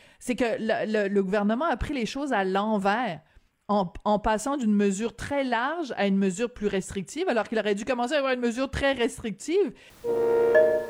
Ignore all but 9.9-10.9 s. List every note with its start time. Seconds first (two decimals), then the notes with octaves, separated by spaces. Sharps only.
10.05 D2 A#2 A#4
10.55 D#5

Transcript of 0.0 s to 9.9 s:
C'est que le gouvernement a pris les choses à l'envers en, passant d'une mesure très large à une mesure plus restrictive, alors qu'il aurait dû commencer à avoir une mesure très restrictive,